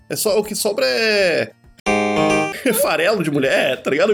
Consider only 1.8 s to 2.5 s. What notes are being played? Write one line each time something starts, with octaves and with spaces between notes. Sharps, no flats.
G#2 G4
D#3
G4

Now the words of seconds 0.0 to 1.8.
É só o que sobra é.